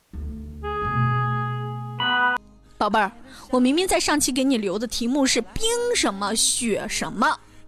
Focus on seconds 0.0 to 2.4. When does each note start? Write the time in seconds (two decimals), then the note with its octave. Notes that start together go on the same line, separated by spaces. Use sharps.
0.13 D2
0.64 G#4
0.82 B2 A3
2.00 B3 B5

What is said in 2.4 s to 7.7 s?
宝贝儿，我明明在上期给你留的题目是冰什么雪什么，